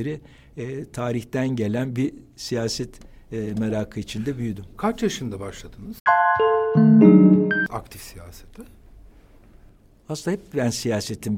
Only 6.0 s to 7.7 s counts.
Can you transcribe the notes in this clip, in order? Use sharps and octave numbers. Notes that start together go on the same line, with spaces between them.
F5 A5 C6 F#6 G#6
A4
D#3 A3
F#3 G3 D4 D#4 G#4
G6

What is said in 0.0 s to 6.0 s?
beri e, tarihten gelen bir siyaset e, merakı içinde büyüdüm. Kaç yaşında başladınız